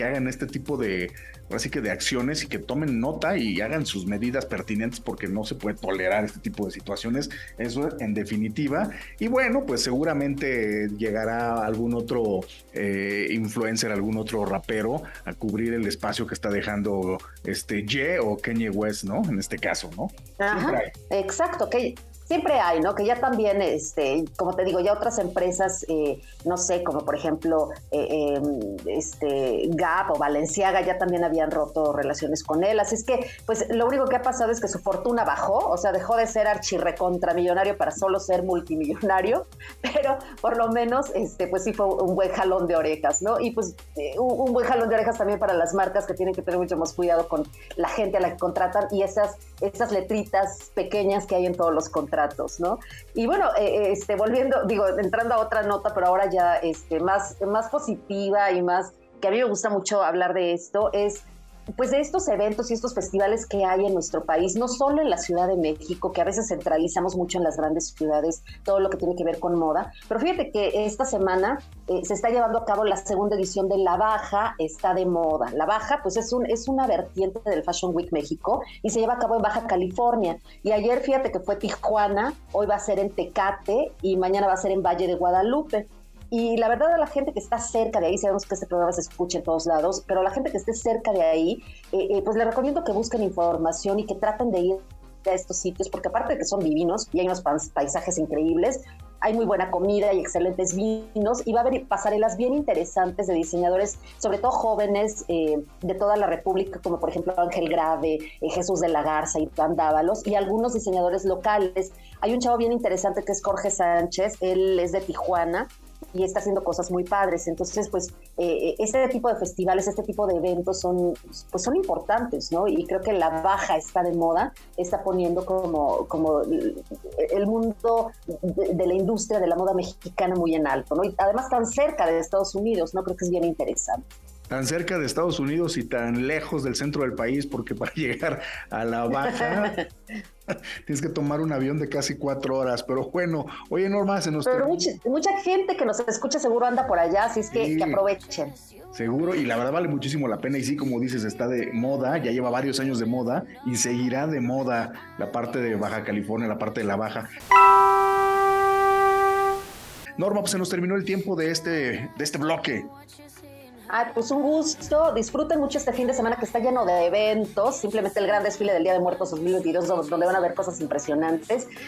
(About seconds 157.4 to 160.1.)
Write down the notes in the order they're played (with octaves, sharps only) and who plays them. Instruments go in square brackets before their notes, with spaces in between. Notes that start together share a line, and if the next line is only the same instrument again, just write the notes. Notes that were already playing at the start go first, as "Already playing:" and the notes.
[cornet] G4 [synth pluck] B5 E6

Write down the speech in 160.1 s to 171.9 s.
Norma, pues se nos terminó el tiempo de este, de este bloque. Ah, pues un gusto. Disfruten mucho este fin de semana que está lleno de eventos. Simplemente el gran desfile del Día de Muertos 2022, donde van a ver cosas impresionantes.